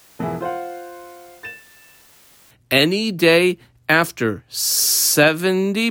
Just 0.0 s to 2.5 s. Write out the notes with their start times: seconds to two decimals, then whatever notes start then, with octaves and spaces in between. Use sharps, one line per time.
0.19 E1 E3 F3 B3 E4 G#4
0.41 F4 C5 F5 F#5
1.43 A6 E7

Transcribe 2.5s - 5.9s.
any day after 70,